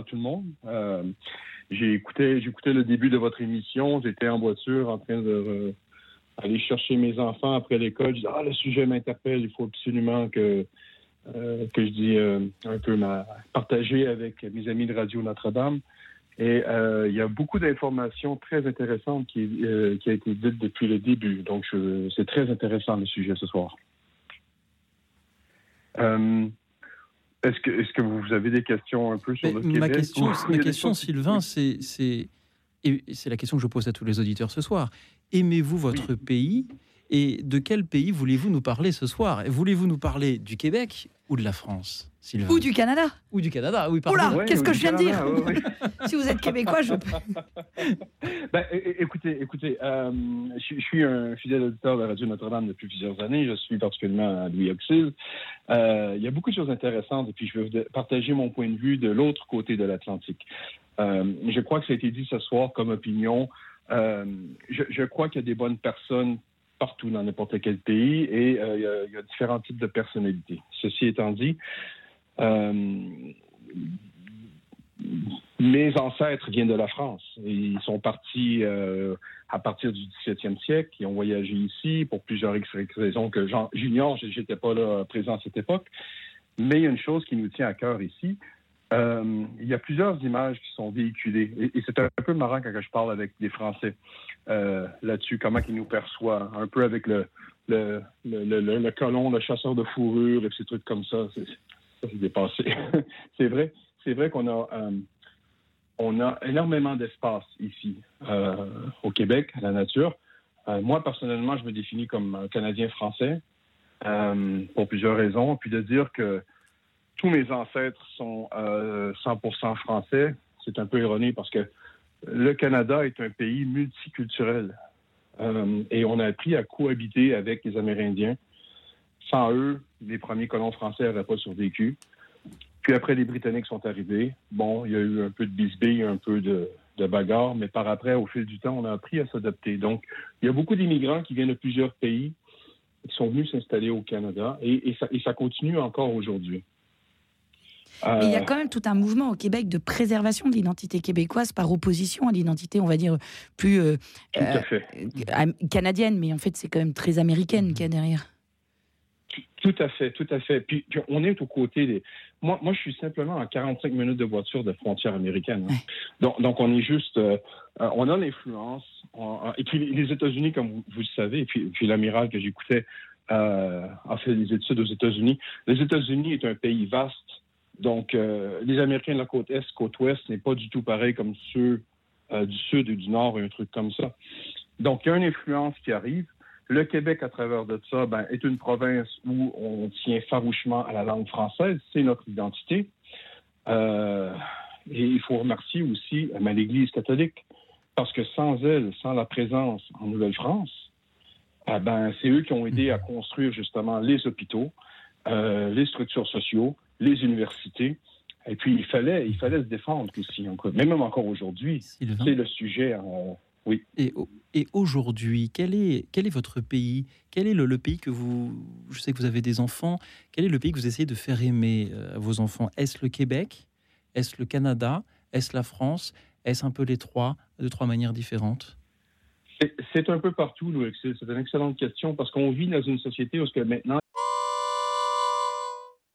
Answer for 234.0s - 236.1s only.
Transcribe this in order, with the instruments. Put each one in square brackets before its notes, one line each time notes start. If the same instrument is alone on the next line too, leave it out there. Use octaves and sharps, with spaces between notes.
[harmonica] B4 D5 C6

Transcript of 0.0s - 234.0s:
à tout le monde. Euh, j'ai écouté, j'écoutais le début de votre émission. J'étais en voiture en train de euh, aller chercher mes enfants après l'école. Je disais, ah, le sujet m'interpelle. Il faut absolument que, euh, je dis un peu ma, partager avec mes amis de Radio Notre-Dame. Et il y a beaucoup d'informations très intéressantes qui, qui a été dites depuis le début. Donc, c'est très intéressant le sujet ce soir. Est-ce que, est que vous avez des questions un peu sur le ma Question, ma question, Sylvain, c'est, c'est la question que je pose à tous les auditeurs ce soir. Aimez-vous votre pays Et de quel pays voulez-vous nous parler ce soir? Voulez-vous nous parler du Québec ou de la France Sylvain? Ou du Canada Ou du Canada, oui, pardon. Oula, Ouais, qu'est-ce que je viens de dire? Canada, ouais, ouais. Si vous êtes québécois, je Ben, é- écoutez, écoutez, euh, je, je suis un fidèle auditeur de la Radio Notre-Dame depuis plusieurs années. Je suis particulièrement à Louis Auxil. Euh, il y a beaucoup de choses intéressantes et puis je vais partager mon point de vue de l'autre côté de l'Atlantique. Euh, je crois que ça a été dit ce soir comme opinion. Euh, je, je crois qu'il y a des bonnes personnes partout dans n'importe quel pays et euh, il, y a, différents types de personnalités. Ceci étant dit, euh, mes ancêtres viennent de la France. Ils sont partis euh, à partir du 17e siècle. Ils ont voyagé ici pour plusieurs raisons que j'ignore. J'étais pas là présent à cette époque. Mais il y a une chose qui nous tient à cœur ici. Euh, il y a plusieurs images qui sont véhiculées. Et, c'est un peu marrant quand je parle avec des Français euh, là-dessus, comment ils nous perçoivent. Un peu avec le, le, le, le, le- colon, le chasseur de fourrure et ces trucs comme ça. Ça, c'est dépassé. c'est vrai. C'est vrai qu'on a, euh, on a énormément d'espace ici euh, au Québec, à la nature. Euh, moi, personnellement, je me définis comme un Canadien-Français euh, pour plusieurs raisons. Puis de dire que tous mes ancêtres sont euh, 100% français, c'est un peu ironique parce que le Canada est un pays multiculturel Euh, et on a appris à cohabiter avec les Amérindiens. Sans eux, les premiers colons français n'auraient pas survécu. Puis après, les Britanniques sont arrivés. Bon, il y a eu un peu de bisbille, un peu de, de bagarre, mais par après, au fil du temps, on a appris à s'adapter. Donc, il y a beaucoup d'immigrants qui viennent de plusieurs pays qui sont venus s'installer au Canada et, et ça, et ça continue encore aujourd'hui. Mais il y a Euh, quand même tout un mouvement au Québec de préservation de l'identité québécoise par opposition à l'identité, on va dire, plus euh, euh, canadienne, mais en fait c'est quand même très américaine qu'il y a derrière. Tout à fait, tout à fait. Puis, puis on est aux côtés des. Moi, moi, je suis simplement à 45 minutes de voiture de frontière américaine. hein. Donc, donc, on est juste. euh, euh, on a l'influence. on- Et puis, les États-Unis, comme vous, vous le savez, et puis, puis l'amiral que j'écoutais euh, a fait des études aux États-Unis. Les États-Unis est un pays vaste. Donc, euh, les Américains de la côte Est, côte Ouest n'est pas du tout pareil comme ceux euh, du Sud et du Nord, un truc comme ça. Donc, il y a une influence qui arrive. Le Québec, à travers de ça, ben, est une province où on tient farouchement à la langue française. C'est notre identité. Euh, et il faut remercier aussi euh, ben, l'Église catholique, parce que sans elle, sans la présence en Nouvelle-France, ah ben, c'est eux qui ont aidé à construire justement les hôpitaux, euh, les structures sociaux, les universités. Et puis, il fallait, il fallait se défendre aussi. encore. Mais même encore aujourd'hui, c'est le sujet. euh, oui. Et, au- et aujourd'hui, quel est, quel est votre pays? Quel est le, le pays que vous... Je sais que vous avez des enfants. Quel est le pays que vous essayez de faire aimer euh, à vos enfants? Est-ce le Québec? Est-ce le Canada? Est-ce la France? Est-ce un peu les trois, de trois manières différentes? C'est- un peu partout, Louis. C'est une excellente question parce qu'on vit dans une société où que maintenant